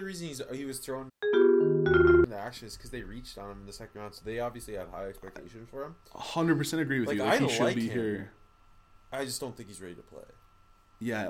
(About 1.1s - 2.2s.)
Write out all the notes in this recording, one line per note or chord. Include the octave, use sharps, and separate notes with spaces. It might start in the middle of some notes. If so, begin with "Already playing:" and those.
G#4
B3 F4 G4
D#3
D#2 F#4
F4
F4